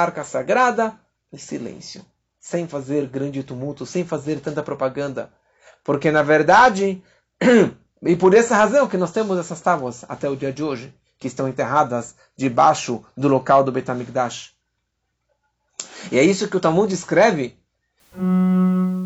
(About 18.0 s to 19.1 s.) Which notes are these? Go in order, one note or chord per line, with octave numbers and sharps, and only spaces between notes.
F#3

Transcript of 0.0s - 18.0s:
arca sagrada em silêncio, sem fazer grande tumulto, sem fazer tanta propaganda. Porque na verdade, e por essa razão que nós temos essas tábuas até o dia de hoje, que estão enterradas debaixo do local do Betamigdash. E é isso que o Talmud escreve.